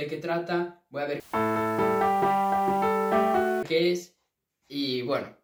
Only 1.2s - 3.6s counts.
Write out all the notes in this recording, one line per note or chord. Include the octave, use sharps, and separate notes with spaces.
A2 A4
A4
G3 A4
G4
G3 G4
G4
G3
A4
A3 G4
F#4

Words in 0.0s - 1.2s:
de qué trata, voy a ver